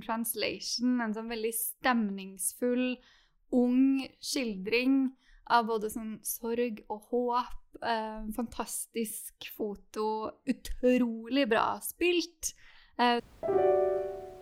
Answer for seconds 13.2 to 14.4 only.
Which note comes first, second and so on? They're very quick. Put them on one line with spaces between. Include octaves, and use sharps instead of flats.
E5 G4 F#4 D5